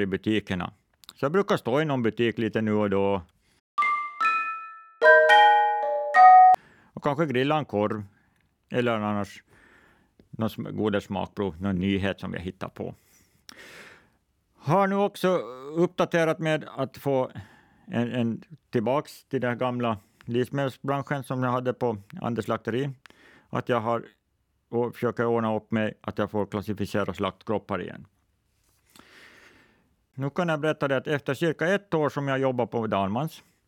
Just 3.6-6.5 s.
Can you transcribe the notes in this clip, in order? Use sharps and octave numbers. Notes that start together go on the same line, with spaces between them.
D6 C7
E6 A6 D#7
A#4 D#5 B5 G6
G#5 F#6 A#6 D7 G7
D5
F#5 D#6 A#6